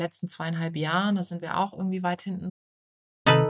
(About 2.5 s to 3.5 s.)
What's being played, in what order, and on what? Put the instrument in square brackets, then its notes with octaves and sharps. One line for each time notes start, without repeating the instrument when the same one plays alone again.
[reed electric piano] C3 D#3 E6 [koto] D#4 A4 B4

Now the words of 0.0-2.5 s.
letzten zweieinhalb Jahren, da sind wir auch irgendwie weit hinten